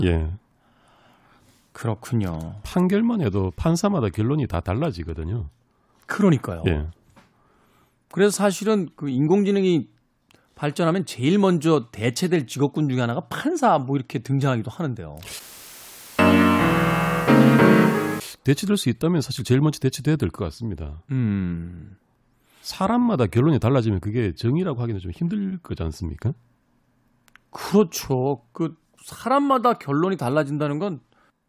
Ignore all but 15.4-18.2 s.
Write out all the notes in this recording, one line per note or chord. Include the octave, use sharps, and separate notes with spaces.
F#2 A#3 D4 D#5 E7
B1 E3
C#3 A3 A#3 C4 D#4
G#2 D#3 F#3 A3
G#4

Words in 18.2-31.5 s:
대체될 수 있다면 사실 제일 먼저 대체돼야 될 것 같습니다. 음. 사람마다 결론이 달라지면 그게 정의라고 하기는 좀 힘들 거지 않습니까? 그렇죠. 그 사람마다 결론이 달라진다는 건